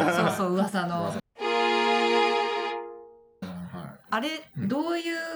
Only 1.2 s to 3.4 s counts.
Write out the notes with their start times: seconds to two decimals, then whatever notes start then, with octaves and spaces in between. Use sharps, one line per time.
1.42 A#3 F4 G#4 A#4